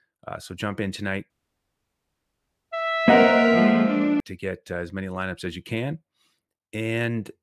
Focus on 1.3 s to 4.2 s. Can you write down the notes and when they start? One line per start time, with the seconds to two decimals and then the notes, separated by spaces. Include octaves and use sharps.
2.73 E5
3.08 A#3 C4 A#4 B4 D#5 F#5
3.54 F3 G#3 A3
3.87 D4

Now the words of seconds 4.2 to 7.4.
to get uh, as many lineups as you can and